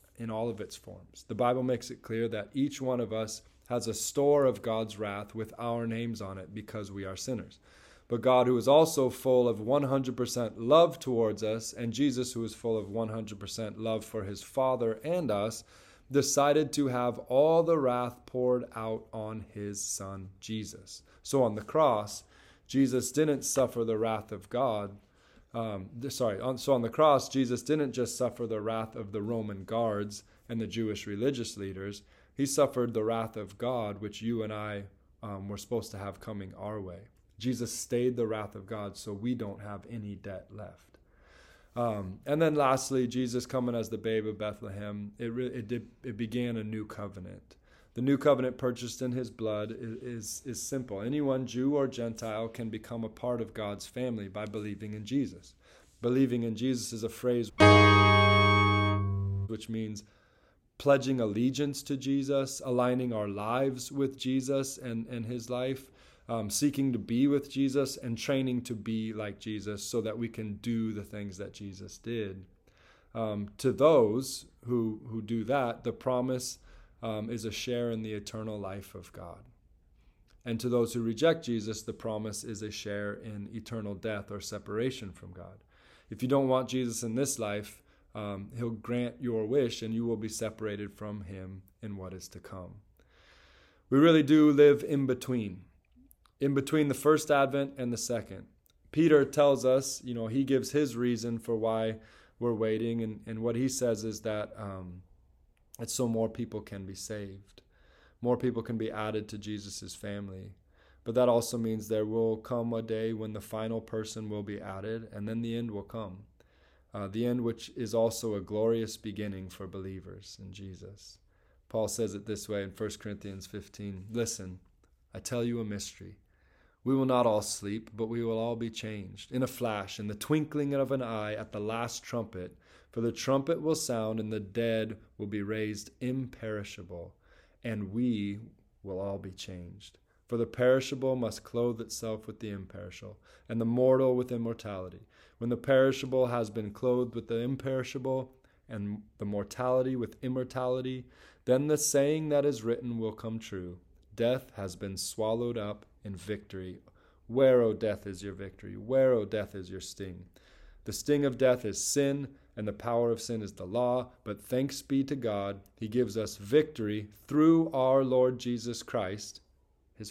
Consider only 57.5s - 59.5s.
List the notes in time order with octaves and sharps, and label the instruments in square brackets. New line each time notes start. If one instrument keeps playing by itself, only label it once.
[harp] G2 [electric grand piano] D#4 G#4 [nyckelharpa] C#6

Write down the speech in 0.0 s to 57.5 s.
in all of its forms. The Bible makes it clear that each one of us has a store of God's wrath with our names on it because we are sinners. But God, who is also full of 100% love towards us, and Jesus, who is full of 100% love for his Father and us, decided to have all the wrath poured out on his Son, Jesus. So on the cross, Jesus didn't suffer the wrath of God, um, sorry, on, so on the cross, Jesus didn't just suffer the wrath of the Roman guards and the Jewish religious leaders, he suffered the wrath of God, which you and I um, were supposed to have coming our way. Jesus stayed the wrath of God so we don't have any debt left. Um, and then lastly, Jesus coming as the babe of Bethlehem, it, re- it, did, it began a new covenant. The new covenant purchased in his blood is, is, is simple. Anyone, Jew or Gentile, can become a part of God's family by believing in Jesus. Believing in Jesus is a phrase